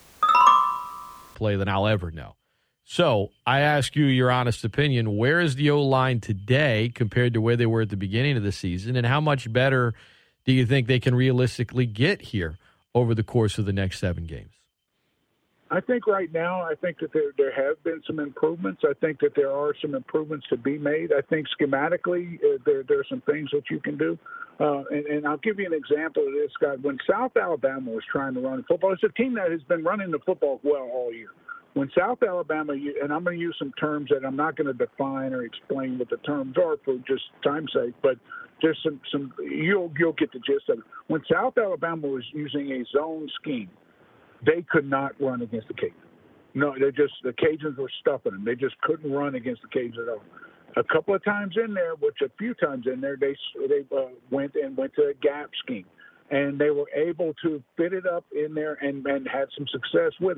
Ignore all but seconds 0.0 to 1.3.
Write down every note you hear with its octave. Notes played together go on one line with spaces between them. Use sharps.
D#6
E6
B5
C6
D6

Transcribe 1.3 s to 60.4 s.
play than I'll ever know. So I ask you your honest opinion. Where is the O line today compared to where they were at the beginning of the season? And how much better do you think they can realistically get here over the course of the next seven games? I think right now, I think that there there have been some improvements. I think that there are some improvements to be made. I think schematically, uh, there there are some things that you can do. Uh, and, and I'll give you an example of this, Scott. When South Alabama was trying to run football, it's a team that has been running the football well all year. When South Alabama, and I'm going to use some terms that I'm not going to define or explain what the terms are for just time's sake, but just some some you'll you'll get the gist of it. When South Alabama was using a zone scheme they could not run against the Cajuns. No, they just the Cajuns were stuffing them. They just couldn't run against the Cajuns at all. A couple of times in there, which a few times in there, they they uh, went and went to a gap scheme, and they were able to fit it up in there and and had some success with